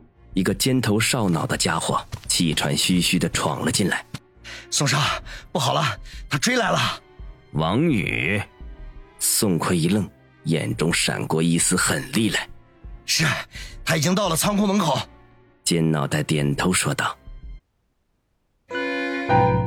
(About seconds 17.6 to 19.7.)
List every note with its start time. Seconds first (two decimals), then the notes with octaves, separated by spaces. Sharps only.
18.71 C#4 F4 B4 F#6
19.29 B1 G#2 F3 B4 G5 A#5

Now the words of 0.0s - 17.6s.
一个尖头少脑的家伙气喘吁吁的闯了进来。宋少，不好了，他追来了！王宇，宋奎一愣，眼中闪过一丝狠厉来。是，他已经到了仓库门口。尖脑袋点头说道